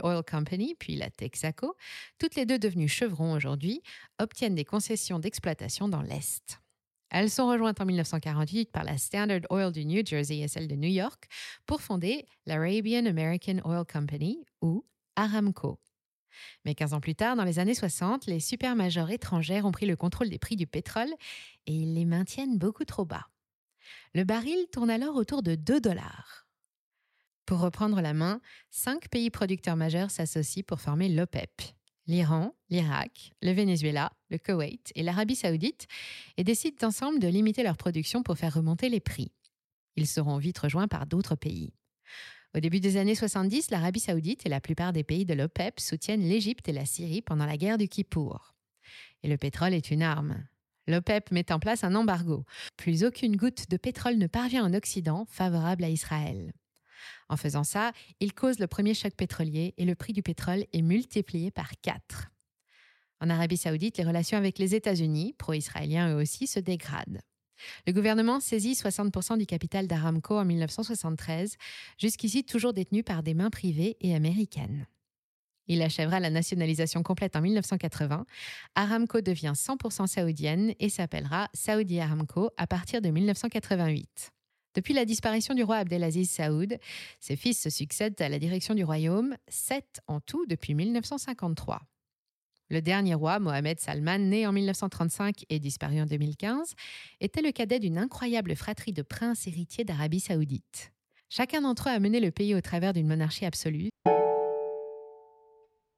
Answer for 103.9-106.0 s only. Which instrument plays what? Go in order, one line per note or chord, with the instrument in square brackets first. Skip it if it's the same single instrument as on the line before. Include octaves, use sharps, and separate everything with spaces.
[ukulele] A4 D5 F#5 G#5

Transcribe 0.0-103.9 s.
Oil Company, puis la Texaco, toutes les deux devenues chevrons aujourd'hui, obtiennent des concessions d'exploitation dans l'Est. Elles sont rejointes en 1948 par la Standard Oil du New Jersey et celle de New York pour fonder l'Arabian American Oil Company, ou Aramco. Mais 15 ans plus tard, dans les années 60, les supermajors étrangères ont pris le contrôle des prix du pétrole et ils les maintiennent beaucoup trop bas. Le baril tourne alors autour de 2 dollars. Pour reprendre la main, cinq pays producteurs majeurs s'associent pour former l'OPEP. L'Iran, l'Irak, le Venezuela, le Koweït et l'Arabie saoudite et décident ensemble de limiter leur production pour faire remonter les prix. Ils seront vite rejoints par d'autres pays. Au début des années 70, l'Arabie saoudite et la plupart des pays de l'OPEP soutiennent l'Égypte et la Syrie pendant la guerre du Kippour. Et le pétrole est une arme. L'OPEP met en place un embargo. Plus aucune goutte de pétrole ne parvient en Occident favorable à Israël. En faisant ça, il cause le premier choc pétrolier et le prix du pétrole est multiplié par 4. En Arabie saoudite, les relations avec les États-Unis, pro-israéliens eux aussi, se dégradent. Le gouvernement saisit 60% du capital d'Aramco en 1973, jusqu'ici toujours détenu par des mains privées et américaines. Il achèvera la nationalisation complète en 1980. Aramco devient 100% saoudienne et s'appellera Saudi Aramco à partir de 1988. Depuis la disparition du roi Abdelaziz Saoud, ses fils se succèdent à la direction du royaume, sept en tout depuis 1953. Le dernier roi, Mohamed Salman, né en 1935 et disparu en 2015, était le cadet d'une incroyable fratrie de princes héritiers d'Arabie saoudite. Chacun d'entre eux a mené le pays au travers d'une monarchie absolue,